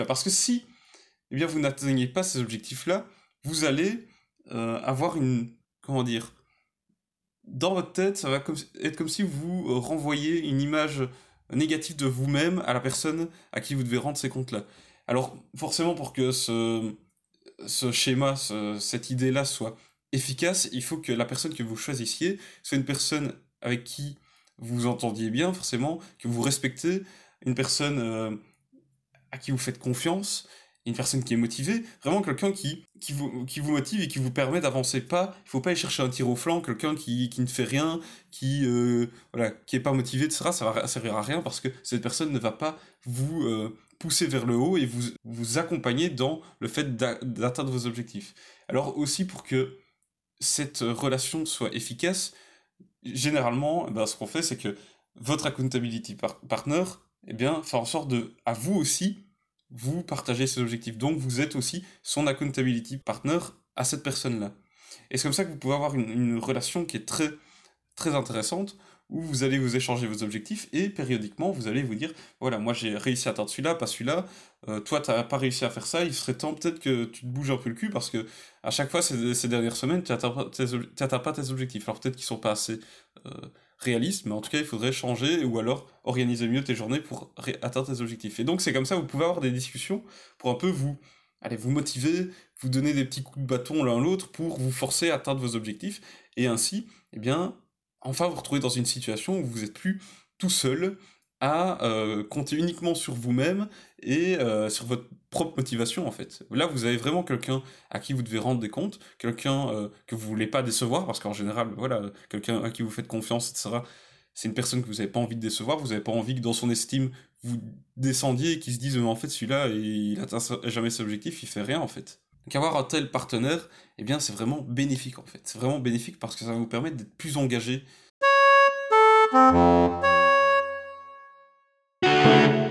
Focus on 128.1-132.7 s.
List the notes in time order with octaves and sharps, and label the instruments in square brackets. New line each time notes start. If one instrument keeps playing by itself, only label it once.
[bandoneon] C#5
A4
C4
F2
C#5
[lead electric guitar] D3 F#4
[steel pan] C#3 A3 E4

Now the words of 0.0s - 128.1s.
Parce que si, eh bien, vous n'atteignez pas ces objectifs-là, vous allez euh, avoir une, comment dire, dans votre tête, ça va être comme si vous renvoyez une image négatif de vous-même à la personne à qui vous devez rendre ces comptes-là. Alors, forcément, pour que ce, ce schéma, cette idée-là soit efficace, il faut que la personne que vous choisissiez soit une personne avec qui vous entendiez bien, forcément, que vous respectez, une personne euh, à qui vous faites confiance, une personne qui est motivée, vraiment quelqu'un qui, qui, vous, qui vous motive et qui vous permet d'avancer pas. Il faut pas aller chercher un tir au flanc, quelqu'un qui, qui ne fait rien, qui euh, voilà, qui est pas motivé, etc. Ça va servir à rien parce que cette personne ne va pas vous euh, pousser vers le haut et vous, vous accompagner dans le fait d'atteindre vos objectifs. Alors aussi pour que cette relation soit efficace, généralement, eh ben, ce qu'on fait, c'est que votre accountability partner, eh bien, fait en sorte de, à vous aussi, vous partagez ses objectifs. Donc, vous êtes aussi son accountability partner à cette personne-là. Et c'est comme ça que vous pouvez avoir une, une, relation qui est très, très intéressante, où vous allez vous échanger vos objectifs et périodiquement vous allez vous dire voilà moi j'ai réussi à atteindre celui-là pas celui-là. Euh, toi t'as pas réussi à faire ça il serait temps peut-être que tu te bouges un peu le cul parce que à chaque fois ces, dernières semaines tu n'atteins pas tes objectifs. Alors peut-être qu'ils sont pas assez euh, réalistes mais en tout cas il faudrait changer ou alors organiser mieux tes journées pour atteindre tes objectifs. Et donc c'est comme ça vous pouvez avoir des discussions pour un peu vous allez vous motiver vous donner des petits coups de bâton l'un l'autre pour vous forcer à atteindre vos objectifs. Et ainsi eh bien enfin vous retrouvez dans une situation où vous êtes plus tout seul à euh, compter uniquement sur vous-même et euh, sur votre propre motivation en fait. Là, vous avez vraiment quelqu'un à qui vous devez rendre des comptes, quelqu'un euh, que vous voulez pas décevoir parce qu'en général, voilà, quelqu'un à qui vous faites confiance, etc. C'est une personne que vous n'avez pas envie de décevoir, vous n'avez pas envie que dans son estime vous descendiez et qu'il se dise en fait celui-là il atteint jamais ses objectifs, il fait rien en fait. Donc avoir un tel partenaire, eh bien c'est vraiment bénéfique en fait. C'est vraiment bénéfique parce que ça va vous permettre d'être plus engagé